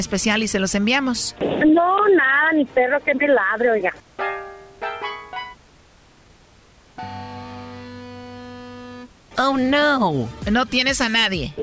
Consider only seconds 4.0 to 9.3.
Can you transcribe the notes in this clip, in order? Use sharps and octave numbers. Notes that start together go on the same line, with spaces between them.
G4 D5 D#5 F5 G#5 A5
G#4 A#4 E5 G5 A5 E6
G#4 B5 C#6
F#5 B5
G2 B3 F#5 A5